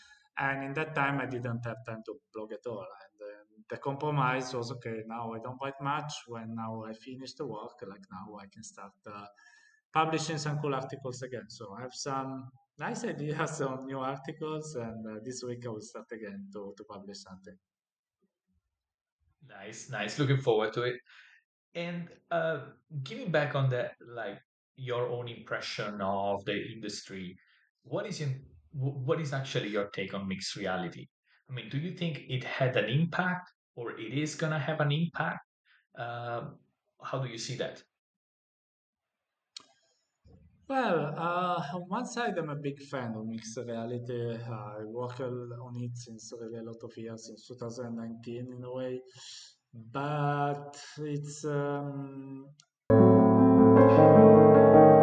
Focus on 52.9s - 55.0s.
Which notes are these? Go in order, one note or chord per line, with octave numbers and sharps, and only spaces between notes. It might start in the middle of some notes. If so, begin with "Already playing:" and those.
Already playing: A2 C4 C#5
F#3
A2
C4
A2
C#4 C5
D#3
A3
D#3
C#4
D#3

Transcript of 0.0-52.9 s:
And in that time i didn't have time to blog at all. And uh, the compromise was okay now i don't write much. When now i finish the work like now i can start uh, publishing some cool articles again. So i have some nice ideas on new articles and uh, this week i will start again to, to publish something nice nice looking forward to it and uh, giving back on that, like your own impression of the industry, what is in what is actually your take on mixed reality? I mean, do you think it had an impact, or it is gonna have an impact? Uh, how do you see that? Well, uh, on one side, I'm a big fan of mixed reality. I work on it since really a lot of years, since 2019 in a way but it's um,